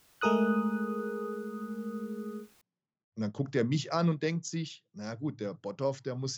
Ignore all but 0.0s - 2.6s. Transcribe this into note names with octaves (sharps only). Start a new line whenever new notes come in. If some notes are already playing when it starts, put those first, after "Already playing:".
G#3 A3 G#4 A#4 D#6 F#6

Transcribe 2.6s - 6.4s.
Und dann guckt er mich an und denkt sich, na gut, der Botthoff, der muss